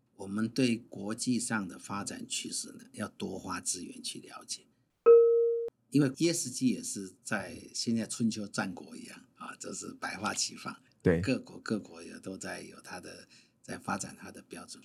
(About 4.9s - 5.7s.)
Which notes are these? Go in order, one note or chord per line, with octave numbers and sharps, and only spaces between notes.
A#4